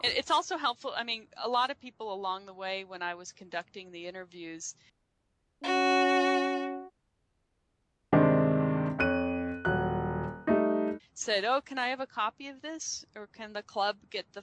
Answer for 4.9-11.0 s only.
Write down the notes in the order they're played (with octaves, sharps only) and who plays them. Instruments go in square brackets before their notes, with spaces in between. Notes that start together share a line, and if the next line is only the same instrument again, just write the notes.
[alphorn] C#4 [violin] F#4
[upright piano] G2 C3 D#3 G#3 C4 D4
F2 C#5 F#6 D#7
D#1 F#3 F#6
G3 A3 D#4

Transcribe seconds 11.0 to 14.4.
said, "Oh, can I have a copy of this, or can the club get the